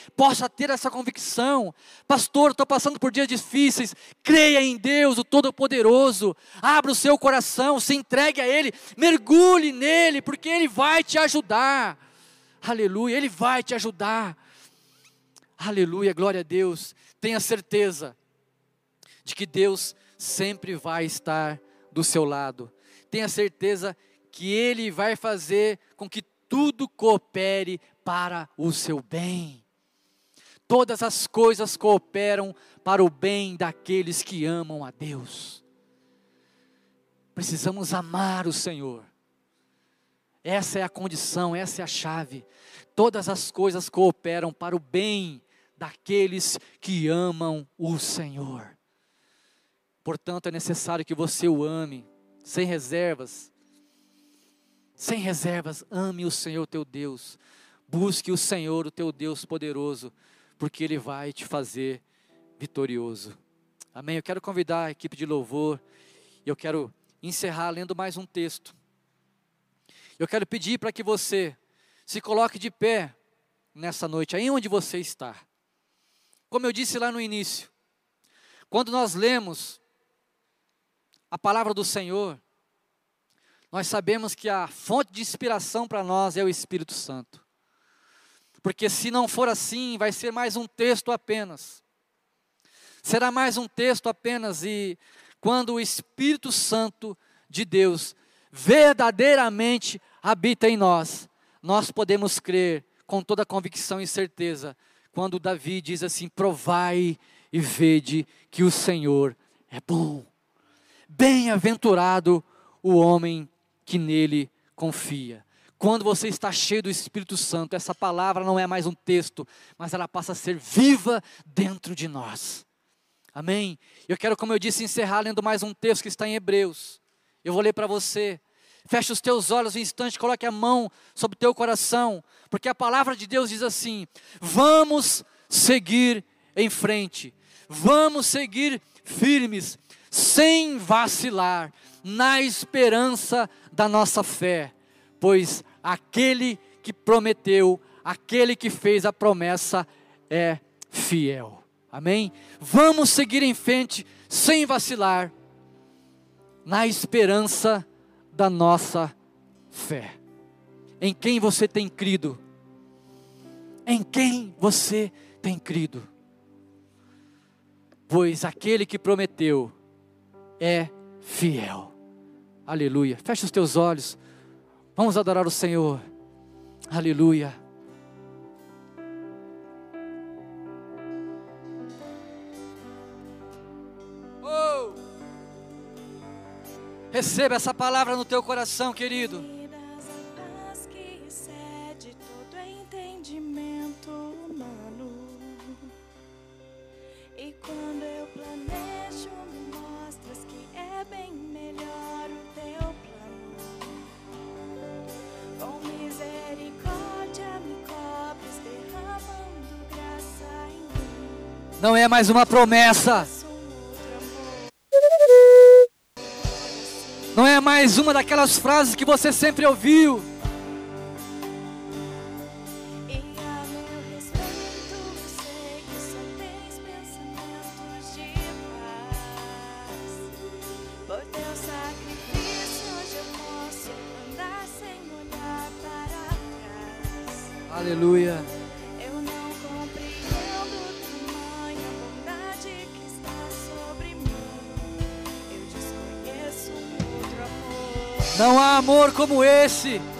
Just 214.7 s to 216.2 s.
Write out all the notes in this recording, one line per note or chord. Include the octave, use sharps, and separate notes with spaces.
C#5
D5
E5
D5
B4